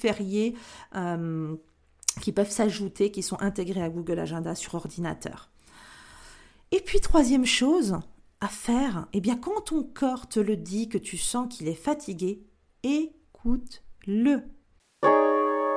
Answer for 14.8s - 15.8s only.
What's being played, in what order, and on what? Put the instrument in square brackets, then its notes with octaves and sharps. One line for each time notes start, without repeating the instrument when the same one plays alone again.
[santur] D#4 G#4 C#5 D5